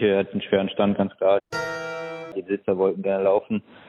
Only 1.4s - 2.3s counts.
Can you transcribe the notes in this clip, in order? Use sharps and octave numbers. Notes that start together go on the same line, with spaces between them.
E3 E4 A#4 E5 G5 A#5